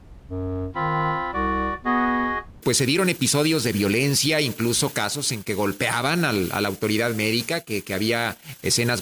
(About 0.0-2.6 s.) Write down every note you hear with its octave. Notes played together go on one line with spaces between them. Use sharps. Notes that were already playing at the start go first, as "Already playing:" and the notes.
F#2
D#3 C4 F4 B5
C2 F#4 D5
B3 F#4 G#4 D#5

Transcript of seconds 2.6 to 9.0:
pues se dieron episodios de violencia, incluso casos en que golpeaban a la autoridad médica, que, había escenas